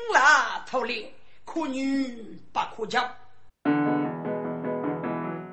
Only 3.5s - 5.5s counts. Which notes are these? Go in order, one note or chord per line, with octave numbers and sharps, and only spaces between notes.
E2 D3
B2 G#3 B3
E2
B2 G#3 B3
E2
B2 G#3 B3
E2 D3
B2 E3 G#3 B3
F#3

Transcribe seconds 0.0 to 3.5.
辣透烈，可女不可教。